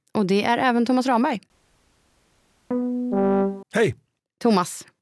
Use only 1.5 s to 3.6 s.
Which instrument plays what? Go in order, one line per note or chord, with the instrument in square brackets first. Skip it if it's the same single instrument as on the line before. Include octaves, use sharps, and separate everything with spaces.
[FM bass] B3
[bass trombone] G3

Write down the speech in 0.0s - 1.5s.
Och det är även Thomas Ramberg.